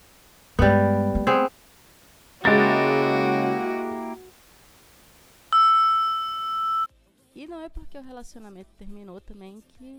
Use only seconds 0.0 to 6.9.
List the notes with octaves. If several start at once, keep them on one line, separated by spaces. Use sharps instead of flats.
G2 G3 G#3 B3
A3
B3 C4 G#4
C#3 G#3 A#3 E4 F#4 G4 A6
E6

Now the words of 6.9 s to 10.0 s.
E não é porque o relacionamento terminou também que